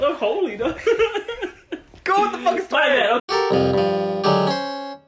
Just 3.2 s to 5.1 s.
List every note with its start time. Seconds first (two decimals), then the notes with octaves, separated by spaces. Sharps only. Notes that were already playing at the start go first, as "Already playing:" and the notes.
3.29 F#4 G4 A4 A#4
3.51 C2 F2 F3
3.74 G2 F3
4.24 D3 F#3 G#3 G4
4.47 C#4 C5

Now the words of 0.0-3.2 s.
They're holy, dog. Go with the fucking story. My bad.